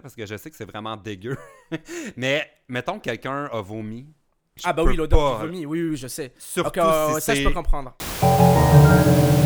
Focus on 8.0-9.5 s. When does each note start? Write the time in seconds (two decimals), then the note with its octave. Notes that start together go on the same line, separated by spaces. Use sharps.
8.22 F1 G5
8.38 F1 G#5
8.55 D#2 A#5
8.72 D3 G6
8.85 F1 F6 G6
8.98 G#6
9.05 F1 G6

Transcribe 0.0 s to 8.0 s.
parce que je sais que c'est vraiment dégueu. mais, mettons que quelqu'un a vomi. je Ah bah oui, l'odeur du vomi, oui, oui, je sais. Surtout, ouais, ouais, si ça je c'est- peux comprendre.